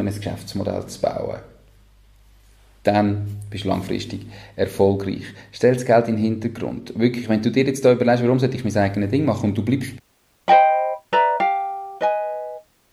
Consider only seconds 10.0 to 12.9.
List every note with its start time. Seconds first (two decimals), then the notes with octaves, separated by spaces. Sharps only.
10.48 C5 D#5 G5 B5
11.13 B4 D5 E5 A#5
11.40 G4 F5
12.01 B4 D#5 G#5